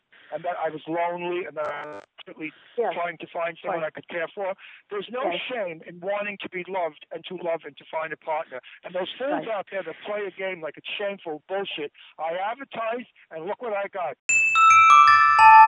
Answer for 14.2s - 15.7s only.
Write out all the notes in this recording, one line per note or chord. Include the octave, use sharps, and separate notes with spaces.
E7
E6
D7
D6
A6
A5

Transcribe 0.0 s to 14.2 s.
and that I was lonely and that I was desperately Yes. trying to find someone I could care for? There's no Right. shame in wanting to be loved and to love and to find a partner. And those fools Right. out there that play a game like it's shameful bullshit. I advertise, and look what I got.